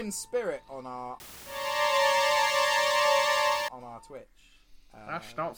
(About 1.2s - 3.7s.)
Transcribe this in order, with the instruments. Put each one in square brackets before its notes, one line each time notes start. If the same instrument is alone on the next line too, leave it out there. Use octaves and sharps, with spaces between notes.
[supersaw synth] C#5 D5 A5 A#5 C6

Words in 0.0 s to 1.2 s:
in spirit on our